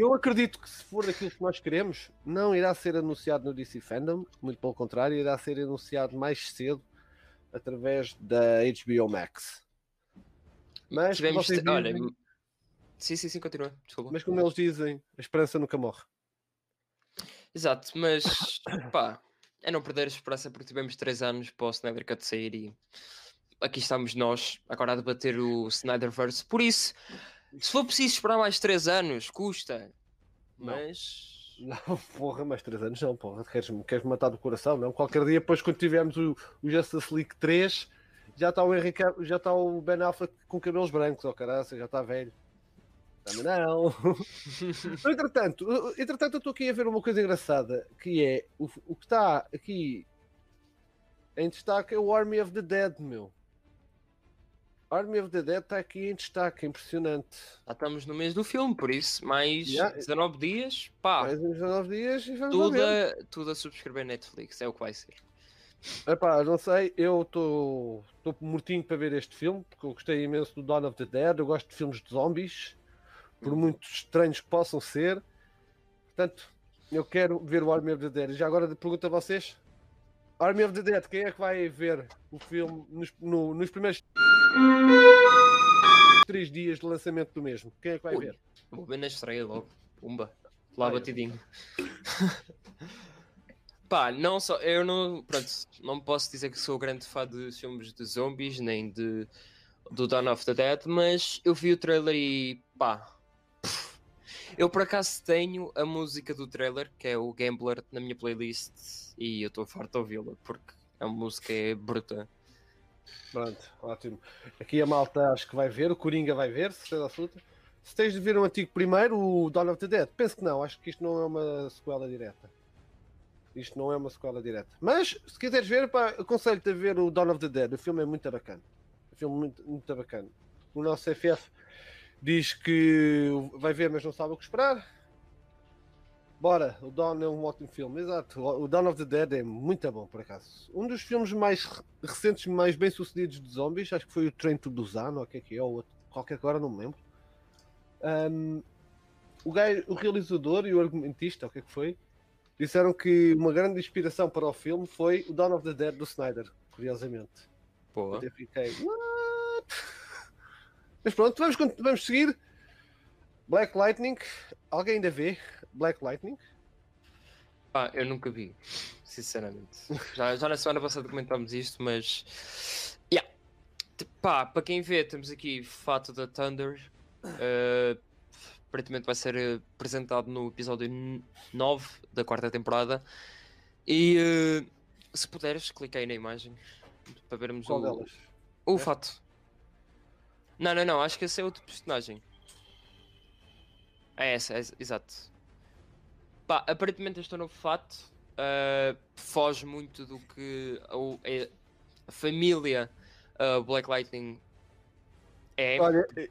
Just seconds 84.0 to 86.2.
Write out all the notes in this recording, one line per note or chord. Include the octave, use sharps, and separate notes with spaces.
F6
C4
B4
D#6
D6 G#6